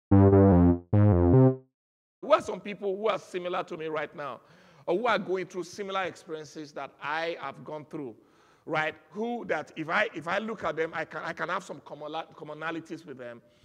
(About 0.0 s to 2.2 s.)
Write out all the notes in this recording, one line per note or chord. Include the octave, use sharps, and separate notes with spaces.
G2
G2
F2
G#2
F2
C3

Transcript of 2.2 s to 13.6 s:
Who are some people who are similar to me right now? Or who are going through similar experiences that I have gone through? Right? Who that if I if I look at them, I can I can have some commonalities with them.